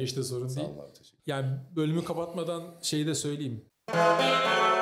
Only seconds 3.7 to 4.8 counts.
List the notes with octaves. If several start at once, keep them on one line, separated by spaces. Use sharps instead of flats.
A3
E3 G#3
G#3 C4
F#3 A3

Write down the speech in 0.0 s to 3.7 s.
işte sorun değil. Tamam abi teşekkür Yani bölümü kapatmadan şeyi de söyleyeyim.